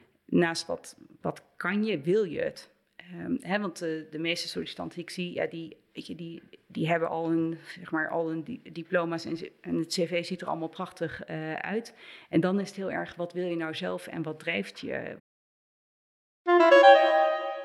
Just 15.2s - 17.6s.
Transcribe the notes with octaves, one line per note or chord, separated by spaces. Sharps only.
F4
E4
C#5
G5
D#5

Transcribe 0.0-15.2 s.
naast wat, wat kan je, wil je het. Um, hè, want de, de, meeste sollicitanten die ik zie, ja, die, weet je, die, die hebben al een, zeg maar, al een diploma's en, en het cv ziet er allemaal prachtig uh, uit. En dan is het heel erg, wat wil je nou zelf en wat drijft je,